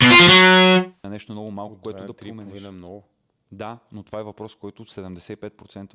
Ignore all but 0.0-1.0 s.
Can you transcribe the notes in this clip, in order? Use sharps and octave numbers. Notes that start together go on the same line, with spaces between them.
B2
F4
F3
F#3